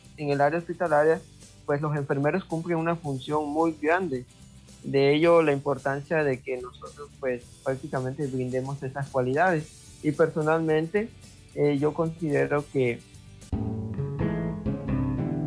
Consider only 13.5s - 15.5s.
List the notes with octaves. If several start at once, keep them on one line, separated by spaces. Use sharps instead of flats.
F#2 A2 G3
C#3
A1 G#2 E3 G#3
G#2 C#3
A#1 G2 C3
B2 D3 E3 G3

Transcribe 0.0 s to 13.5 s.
en el área hospitalaria, pues los enfermeros cumplen una función muy grande. De ello la importancia de que nosotros pues prácticamente brindemos esas cualidades. Y personalmente eh, yo considero que